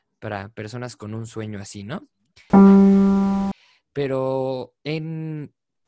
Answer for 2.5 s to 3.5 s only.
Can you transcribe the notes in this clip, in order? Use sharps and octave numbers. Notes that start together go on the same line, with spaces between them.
G3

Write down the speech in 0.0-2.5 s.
para personas con un sueño así, ¿no?